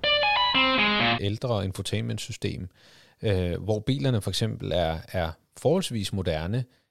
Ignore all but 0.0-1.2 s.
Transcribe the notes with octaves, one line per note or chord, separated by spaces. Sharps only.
D5
G#5
B5
C4
G#3
A#2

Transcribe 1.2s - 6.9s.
ældre infotainment-system, øh, hvor bilerne for eksempel er, er forholdsvis moderne,